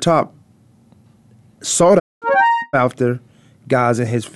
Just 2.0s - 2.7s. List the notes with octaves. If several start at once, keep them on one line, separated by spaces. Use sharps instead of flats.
A#4
C#5
G5
A#5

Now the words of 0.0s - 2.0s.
top sought